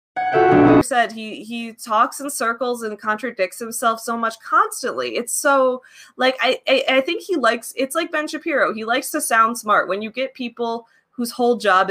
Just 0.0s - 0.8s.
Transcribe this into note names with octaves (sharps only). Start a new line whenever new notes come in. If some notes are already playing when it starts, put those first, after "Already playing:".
F#5 G#6
F4 F#4 A4 E5 F#5 G5
B1 G#3 D4 A4 G#6
C#4 E4 F#4 G#4 A4 D#5